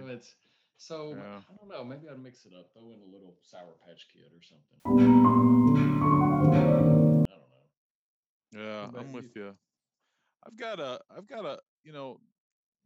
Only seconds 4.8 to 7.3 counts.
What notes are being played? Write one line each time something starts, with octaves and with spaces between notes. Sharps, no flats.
A#2 G3 B3 B5
A#5
A#2 G3 B3 C6
D3 F#3 A3 C#4
D3 F#3 A3 C#4 C#6
C6
F#5
F5
C3 D#3 G3 A#3 C#4 C5
C#5
D5
C3 D#3 G3 A#3 C#4